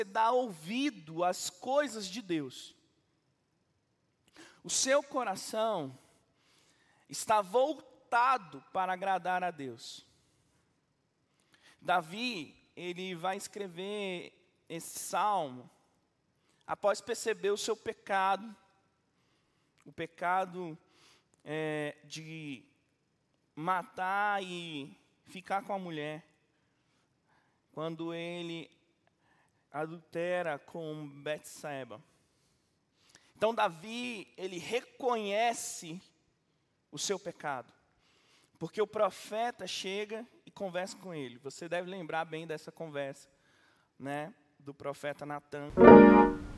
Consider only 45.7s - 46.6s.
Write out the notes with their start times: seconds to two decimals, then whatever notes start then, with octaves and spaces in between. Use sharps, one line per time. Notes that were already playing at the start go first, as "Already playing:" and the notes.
45.77 F#3
45.80 A#3
45.84 D4
45.87 A#4
45.91 G#3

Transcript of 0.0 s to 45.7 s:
dá ouvido às coisas de Deus. O seu coração está voltado para agradar a Deus. Davi, ele vai escrever esse salmo após perceber o seu pecado, o pecado é, de matar e ficar com a mulher, quando ele adultera com Betseba. Então Davi, ele reconhece o seu pecado. Porque o profeta chega e conversa com ele. Você deve lembrar bem dessa conversa, né, do profeta Natan